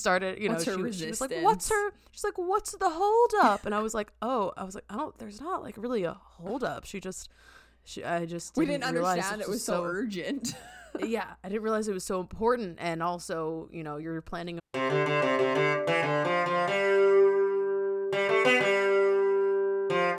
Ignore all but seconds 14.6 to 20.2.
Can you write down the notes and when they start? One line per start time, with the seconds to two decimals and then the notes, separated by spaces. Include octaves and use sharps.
14.74 C3
14.90 D3
15.06 D3
15.22 C3
15.39 C3
15.55 D3
15.87 E3
16.03 D3
16.25 F3
16.46 F3
16.68 G3
18.13 G3
18.29 A3
18.45 B3
18.61 G3
19.90 F3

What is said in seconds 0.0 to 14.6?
started, you know, she, she, was like, what's her? She's like, what's the holdup? And I was like, oh, I was like, I don't, there's not like really a holdup. She just, she, I just, didn't we didn't understand it was, so, so urgent. yeah, I didn't realize it was so important. And also, you know, you're planning